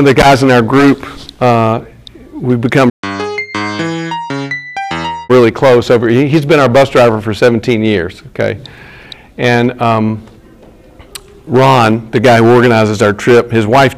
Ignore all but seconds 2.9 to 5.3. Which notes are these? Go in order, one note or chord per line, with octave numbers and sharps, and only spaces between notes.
G2
G#4
C7
G#2
E3
A#5
C#3
B6
G5
E2
A#5